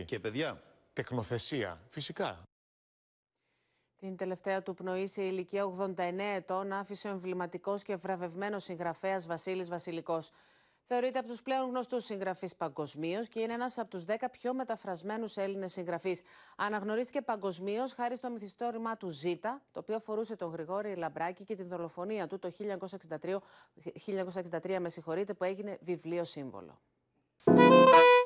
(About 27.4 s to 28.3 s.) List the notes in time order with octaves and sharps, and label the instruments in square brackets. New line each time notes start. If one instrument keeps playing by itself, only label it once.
[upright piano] D3 F3 G#3 B3 E4
[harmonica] B4
C5
C5
E4 B4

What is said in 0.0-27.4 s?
Και παιδιά. Τεκνοθεσία, φυσικά. Την τελευταία του πνοή σε ηλικία 89 ετών άφησε ο εμβληματικός και βραβευμένος συγγραφέας Βασίλης Βασιλικός. Θεωρείται από τους πλέον γνωστούς συγγραφείς παγκοσμίως και είναι ένας από τους 10 πιο μεταφρασμένους Έλληνες συγγραφείς. Αναγνωρίστηκε παγκοσμίως χάρη στο μυθιστόρημά του Ζήτα, το οποίο αφορούσε τον Γρηγόρη Λαμπράκη και την δολοφονία του το 1963, 1963 με συγχωρείτε, που έγινε βιβλίο σύμβολο.